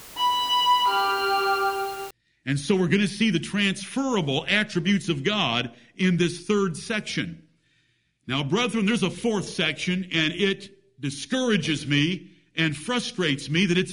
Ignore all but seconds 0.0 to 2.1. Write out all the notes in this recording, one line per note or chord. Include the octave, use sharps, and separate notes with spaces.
B5
G4 F6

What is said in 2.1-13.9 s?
And so we're going to see the transferable attributes of God in this third section. Now, brethren, there's a fourth section and it discourages me and frustrates me that it's